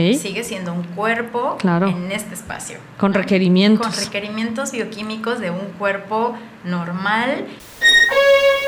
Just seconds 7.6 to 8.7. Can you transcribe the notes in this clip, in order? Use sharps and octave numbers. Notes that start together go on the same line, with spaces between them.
A#6
C#5